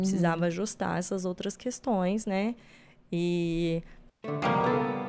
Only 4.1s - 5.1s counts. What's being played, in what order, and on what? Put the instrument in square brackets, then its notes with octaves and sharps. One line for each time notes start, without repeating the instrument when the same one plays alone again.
[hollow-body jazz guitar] D3 A3
[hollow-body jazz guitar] C#2 B2 [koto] F3 G3 A#3
[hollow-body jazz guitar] B3 A4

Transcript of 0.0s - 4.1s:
precisava ajustar essas outras questões, né? E,